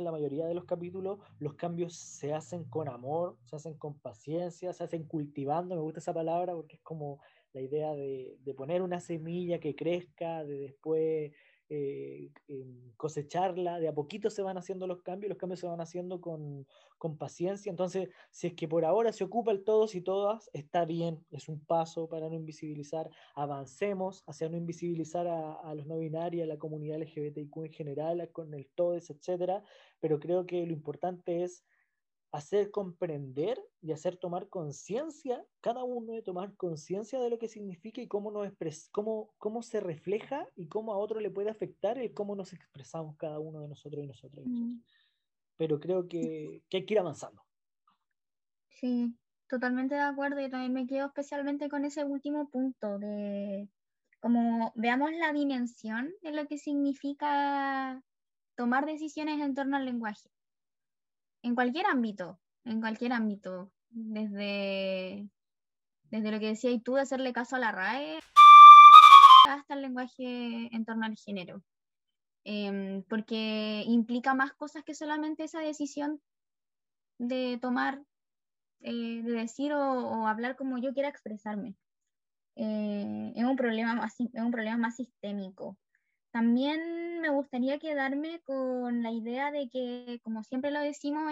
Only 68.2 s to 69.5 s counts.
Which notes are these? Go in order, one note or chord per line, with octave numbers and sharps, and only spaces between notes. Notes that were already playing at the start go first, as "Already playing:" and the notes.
D6
D#6
D6
C#6
C#6
C6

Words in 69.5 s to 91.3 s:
hasta el lenguaje en torno al género, em, porque implica más cosas que solamente esa decisión de tomar, eh, de decir o, hablar como yo quiera expresarme. Eh, es, un problema más, es un problema más sistémico. También me gustaría quedarme con la idea de que, como siempre lo decimos